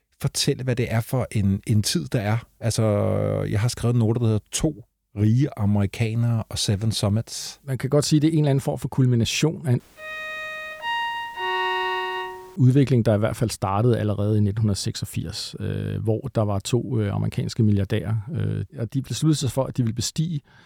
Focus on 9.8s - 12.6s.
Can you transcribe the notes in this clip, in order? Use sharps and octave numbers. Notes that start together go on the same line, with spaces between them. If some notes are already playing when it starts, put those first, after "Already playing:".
D#5
A#5
F#4 A#5